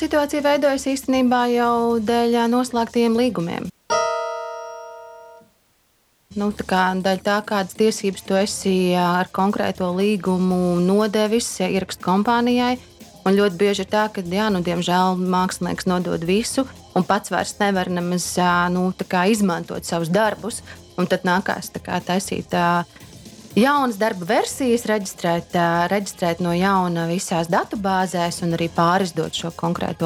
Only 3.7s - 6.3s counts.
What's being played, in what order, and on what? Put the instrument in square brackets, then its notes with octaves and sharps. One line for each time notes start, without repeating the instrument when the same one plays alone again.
[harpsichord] A#4 D#5 E5